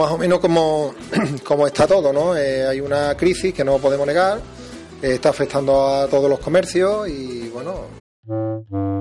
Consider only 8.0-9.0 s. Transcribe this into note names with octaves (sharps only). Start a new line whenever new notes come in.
A2
G2